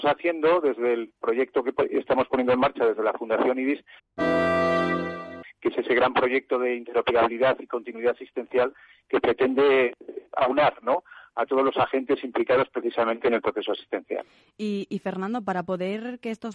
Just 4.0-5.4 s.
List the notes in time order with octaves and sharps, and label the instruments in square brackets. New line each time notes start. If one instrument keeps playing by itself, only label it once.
[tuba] F2 [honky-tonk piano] D#4 B4 [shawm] G4 [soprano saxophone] E5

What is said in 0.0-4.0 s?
haciendo desde el proyecto que estamos poniendo en marcha desde la Fundación IDIS,